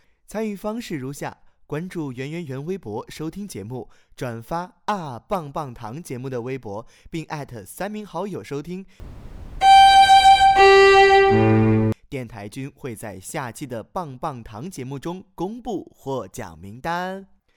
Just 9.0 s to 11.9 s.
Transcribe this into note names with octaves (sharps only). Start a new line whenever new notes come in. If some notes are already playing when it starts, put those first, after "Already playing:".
G5
G4
A2